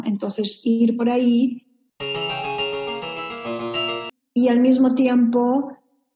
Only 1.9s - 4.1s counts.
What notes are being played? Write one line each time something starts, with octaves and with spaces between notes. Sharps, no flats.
C#3 A#5
E3 A#5
C#3 G5
C#3 G#5
C#3 A#5
C#3
A#3
E3
E4
A#3
A#2
A#2
E4 A#5
A#3